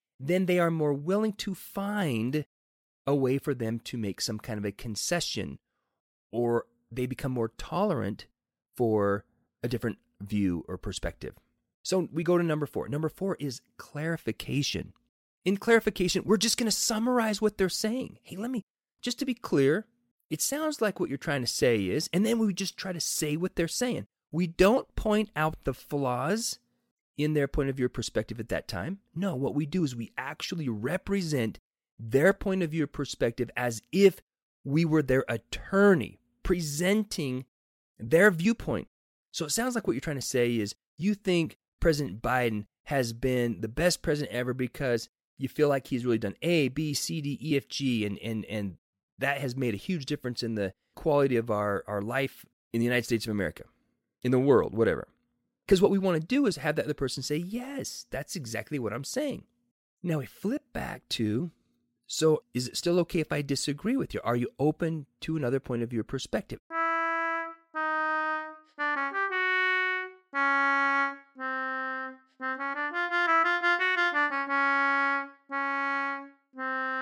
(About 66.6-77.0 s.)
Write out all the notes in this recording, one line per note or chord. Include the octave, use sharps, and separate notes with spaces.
E4
D#4
D4
C#4
G4
F#4
C#4
C4
C4
C#4
D4
F4
F4
E4
F4
F4
F#4
F4
D4
C#4
C#4
C#4
C4